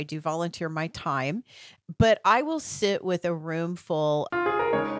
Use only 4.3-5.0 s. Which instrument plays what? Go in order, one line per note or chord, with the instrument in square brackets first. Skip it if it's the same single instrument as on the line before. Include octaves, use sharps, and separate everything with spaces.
[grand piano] F4
G#4
A#4
C#3 G#3 D#4 C#5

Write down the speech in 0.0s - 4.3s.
do volunteer my time, but I will sit with a room full